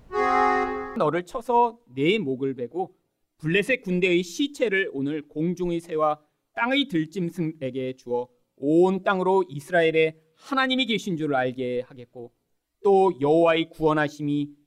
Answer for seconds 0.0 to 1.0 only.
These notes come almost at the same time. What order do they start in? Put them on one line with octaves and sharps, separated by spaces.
F#4 G#4 C4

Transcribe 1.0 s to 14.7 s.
너를 쳐서 내 목을 베고 블레셋 군대의 시체를 오늘 공중의 새와 땅의 들짐승에게 주어 온 땅으로 이스라엘의 하나님이 계신 줄 알게 하겠고 또 여호와의 구원하심이